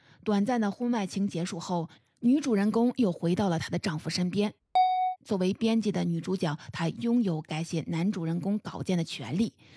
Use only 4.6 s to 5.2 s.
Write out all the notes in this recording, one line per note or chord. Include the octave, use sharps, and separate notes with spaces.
F#5